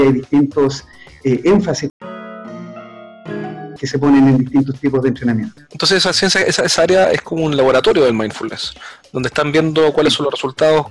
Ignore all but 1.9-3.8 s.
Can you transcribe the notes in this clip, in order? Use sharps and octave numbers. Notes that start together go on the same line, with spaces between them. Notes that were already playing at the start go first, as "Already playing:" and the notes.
F#3 A3 A#4 B4 C#5 E5 D#6
A#2 F3 D#5
E5 F5 C#6
B1 D#3 E3 G#3 D#4 F4 G#4 G#6
G3 D4 F#5
G#4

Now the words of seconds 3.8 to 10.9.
que se ponen en distintos tipos de entrenamiento. Entonces esa, ciencia, esa, área es como un laboratorio del mindfulness, donde están viendo cuáles son los resultados